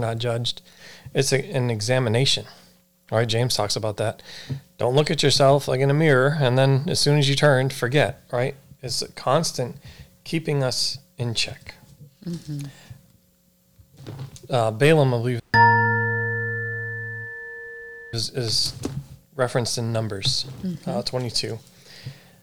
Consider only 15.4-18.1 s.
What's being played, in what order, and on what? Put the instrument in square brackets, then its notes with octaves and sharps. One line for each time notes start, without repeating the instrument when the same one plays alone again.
[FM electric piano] A2 [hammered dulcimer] A#4 [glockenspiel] A6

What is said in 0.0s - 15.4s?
not judged, it's a, an examination. All right, James talks about that. Don't look at yourself like in a mirror, and then as soon as you turn, forget. Right? It's a constant keeping us in check. Uh, Balaam, I believe,